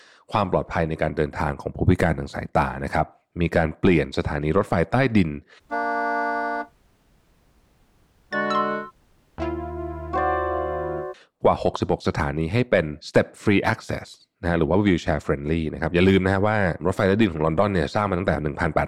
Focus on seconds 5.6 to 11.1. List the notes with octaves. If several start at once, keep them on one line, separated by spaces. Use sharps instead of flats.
A#3 D4
D3 G#3 F#4 A6
C6 E6
D#2 E4 F4
F#4 C5 D5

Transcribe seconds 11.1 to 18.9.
กว่า 66 สถานีให้เป็น step free access นะฮะหรือว่า wheelchair friendly นะครับอย่าลืมนะฮะว่ารถไฟใต้ดินของลอนดอนเนี่ยสร้างมาตั้งแต่